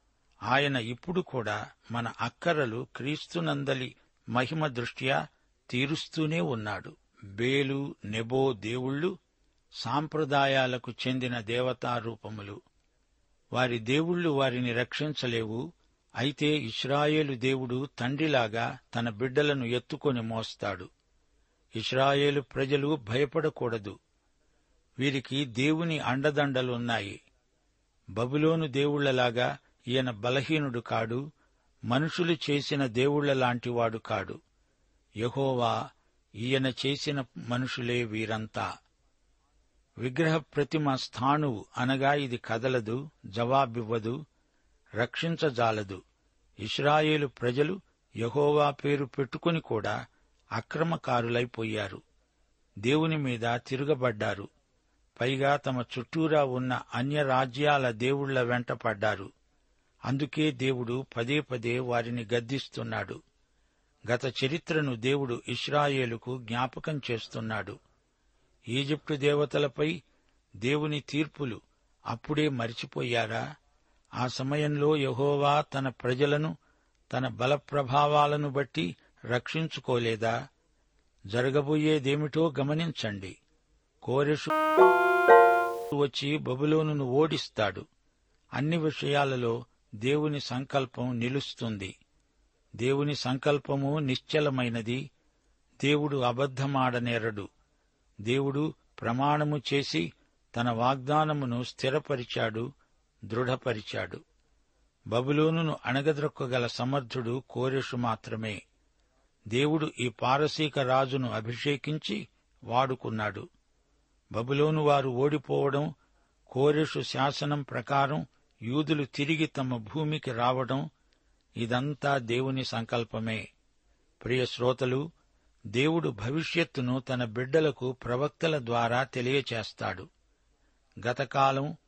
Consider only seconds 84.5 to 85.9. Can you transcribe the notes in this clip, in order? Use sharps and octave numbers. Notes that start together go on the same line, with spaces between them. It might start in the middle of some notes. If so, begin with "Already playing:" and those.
Already playing: D#4
F4 F#4 B4 E5 A5 C#6
A#4 C#5 F5 A5 C6